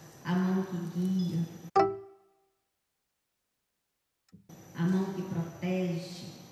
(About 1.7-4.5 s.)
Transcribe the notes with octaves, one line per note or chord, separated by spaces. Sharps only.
E4 G4